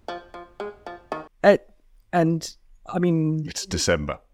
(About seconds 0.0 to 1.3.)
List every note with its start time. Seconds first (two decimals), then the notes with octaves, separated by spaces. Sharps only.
0.08 F3
0.34 F3
0.60 G#3
0.86 F3
1.12 D#3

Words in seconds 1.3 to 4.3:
uh, and I mean, it's December.